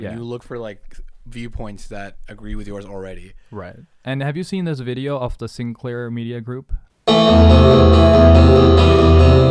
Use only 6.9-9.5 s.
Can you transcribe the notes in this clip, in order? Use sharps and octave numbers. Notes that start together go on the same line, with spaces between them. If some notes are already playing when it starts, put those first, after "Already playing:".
E3 A3
E2
C3
E2
E3
E2
C3
E2
E3 G3
E2
C3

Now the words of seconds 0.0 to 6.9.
Yeah. You look for like viewpoints that agree with yours already. Right. And have you seen this video of the Sinclair Media Group